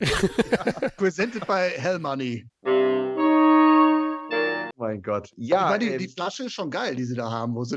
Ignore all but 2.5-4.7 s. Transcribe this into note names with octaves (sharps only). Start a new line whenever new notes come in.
G2 C3
D#4 C#5
A#2 D#3 F#3 A#3 A5